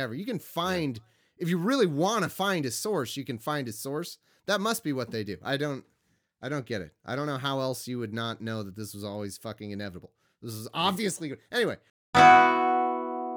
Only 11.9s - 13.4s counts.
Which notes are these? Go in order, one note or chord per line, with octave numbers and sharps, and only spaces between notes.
B3 E4 F#4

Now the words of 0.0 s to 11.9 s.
ever you can find if you really want to find a source you can find a source that must be what they do i don't I don't get it. I don't know how else you would not know that this was always fucking inevitable. This is obviously anyway.